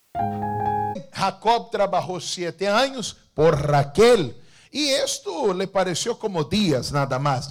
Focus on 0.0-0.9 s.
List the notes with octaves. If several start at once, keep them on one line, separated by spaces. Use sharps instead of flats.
F5
G#2 G5
G#5
G#2
G5
G#5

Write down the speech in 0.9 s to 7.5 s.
Jacob trabajó siete años por Raquel. Y esto le pareció como días nada más.